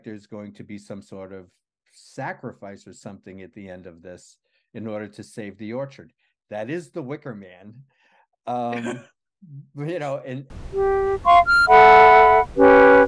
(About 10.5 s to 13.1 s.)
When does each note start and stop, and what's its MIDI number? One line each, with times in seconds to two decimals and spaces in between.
10.72 11.16 67
11.25 11.39 77
11.25 11.39 84
11.25 11.39 85
11.46 11.64 89
11.68 12.40 69
11.68 12.40 76
11.68 12.40 78
11.68 12.40 83
12.57 13.02 61
12.57 13.02 67
12.57 13.02 71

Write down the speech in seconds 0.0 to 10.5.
there's going to be some sort of sacrifice or something at the end of this in order to save the orchard that is the wicker man um you know in